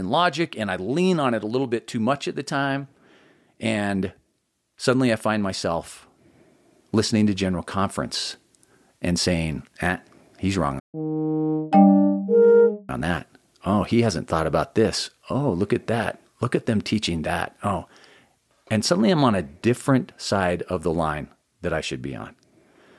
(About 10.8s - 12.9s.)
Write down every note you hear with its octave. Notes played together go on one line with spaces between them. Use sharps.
D#3
G3 D4 G5
G#3 A#4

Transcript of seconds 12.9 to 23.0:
on that. Oh, he hasn't thought about this. Oh, look at that. Look at them teaching that. Oh. And suddenly I'm on a different side of the line that I should be on.